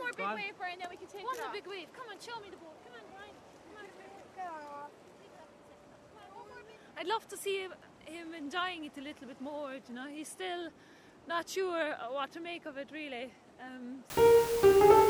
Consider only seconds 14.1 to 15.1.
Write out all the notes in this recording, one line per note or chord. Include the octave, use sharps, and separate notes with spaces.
A#4
G4
G#4
A4